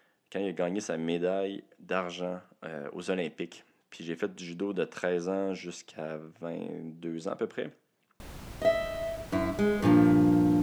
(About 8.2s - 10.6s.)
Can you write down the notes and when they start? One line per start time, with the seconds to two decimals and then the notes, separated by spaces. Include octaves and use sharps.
8.62 D#5 E5
9.32 F#2 E4
9.59 G#3
9.82 G2 A#2 E3 F3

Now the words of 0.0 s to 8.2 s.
quand il a gagné sa médaille d'argent euh, aux Olympiques. Puis j'ai fait du judo de 13 ans jusqu'à 22 ans à peu près.